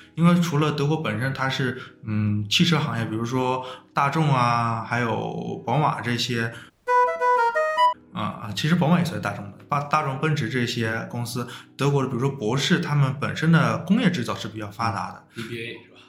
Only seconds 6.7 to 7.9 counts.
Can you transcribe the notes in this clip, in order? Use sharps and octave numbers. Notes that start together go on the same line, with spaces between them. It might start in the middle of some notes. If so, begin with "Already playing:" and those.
B4
E5
B4
A#4
D#5
B5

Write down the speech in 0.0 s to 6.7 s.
因为除了德国本身它是，嗯，汽车行业，比如说大众啊，还有宝马这些，